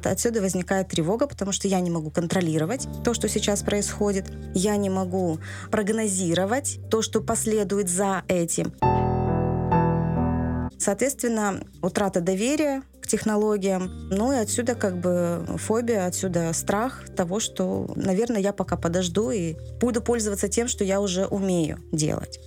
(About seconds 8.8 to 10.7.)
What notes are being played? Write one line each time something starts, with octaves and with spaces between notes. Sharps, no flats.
E1 A5
E3
E3 A5
E2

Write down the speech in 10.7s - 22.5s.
Соответственно, утрата доверия к технологиям. Ну и отсюда как бы фобия, отсюда страх того, что, наверное, я пока подожду и буду пользоваться тем, что я уже умею делать.